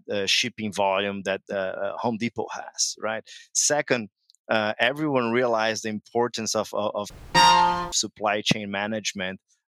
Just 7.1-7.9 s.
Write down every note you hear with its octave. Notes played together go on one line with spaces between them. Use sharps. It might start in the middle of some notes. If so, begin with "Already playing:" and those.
F3 A#5